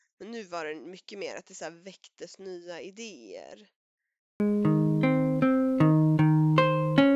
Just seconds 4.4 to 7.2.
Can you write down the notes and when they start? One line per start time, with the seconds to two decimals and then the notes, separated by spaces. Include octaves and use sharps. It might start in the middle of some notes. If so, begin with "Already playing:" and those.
Already playing: G#3
4.65 D#3
5.03 C4
5.42 C4
5.80 D#3
6.19 D#3
6.58 C5
6.98 C#4